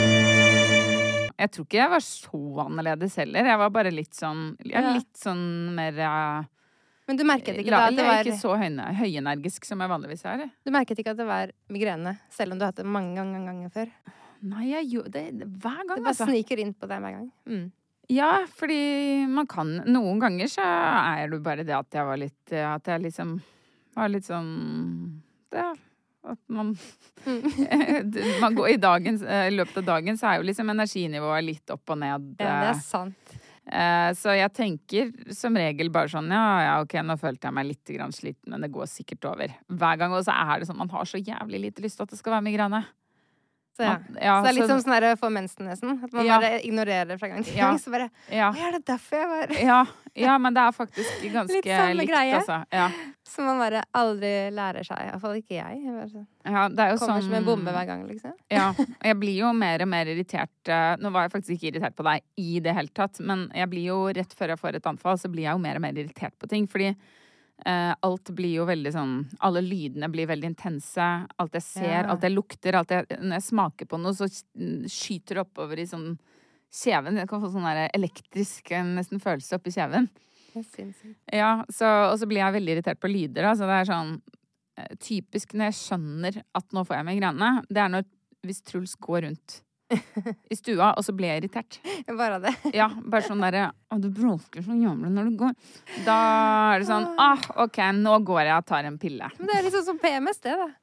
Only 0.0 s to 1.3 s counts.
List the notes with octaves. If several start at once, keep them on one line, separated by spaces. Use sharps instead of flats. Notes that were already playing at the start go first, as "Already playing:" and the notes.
Already playing: A2 D5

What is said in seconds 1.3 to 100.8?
Jeg tror ikke jeg var så annerledes heller. Jeg var bare litt sånn Ja. litt sånn mer eh, Men du merket ikke, da at det var, ikke så høyenergisk som jeg vanligvis er. du merket ikke at det var migrene, selv om du har hatt det mange ganger, ganger før? Nei, jeg gjør det hver gang, Det bare altså. sniker inn på deg hver gang. Mm. Ja, fordi man kan Noen ganger så er det bare det at jeg var litt At jeg liksom var litt sånn det, At man Man går i dagens I løpet av dagen så er jo liksom energinivået litt opp og ned. Ja, det er sant. Eh, Så jeg tenker som regel bare sånn ja, ja, ok, nå følte jeg meg litt sliten, men det går sikkert over. Hver gang. Og så er det sånn man har så jævlig lite lyst til at det skal være migrene. Så, ja. Ja, så det er litt så- som sånn få mensen, nesten. At man Ja. bare ignorerer det fra gang til gang. Så bare Ja. Å, er det derfor jeg var Ja, ja, men det er faktisk ganske Litt likt, greie. altså. Ja. Som man bare aldri lærer seg. Iallfall ikke jeg. jeg bare sånn, ja, det er jo Kommer sånn som en bombe hver gang, liksom. Ja. Jeg blir jo mer og mer irritert. eh, Nå var jeg faktisk ikke irritert på deg i det hele tatt, men jeg blir jo rett før jeg får et anfall, så blir jeg jo mer og mer irritert på ting. Fordi alt blir jo veldig sånn Alle lydene blir veldig intense. Alt jeg ser, Ja. alt jeg lukter, alt jeg Når jeg smaker på noe, så skyter det oppover i sånn kjeven. Jeg kan få sånn elektrisk eh, nesten følelse oppi kjeven. Ja, så, og så blir jeg veldig irritert på lyder. Da. Så det er sånn eh, Typisk når jeg skjønner at nå får jeg migrene, det er når hvis Truls går rundt i stua, og så ble jeg irritert. Bare det. Ja, bare sånn derre Å, du bråker så jævlig når du går. Da er det sånn Ah, ok, nå går jeg og tar en pille. Men det er sånn som PMS, det, da.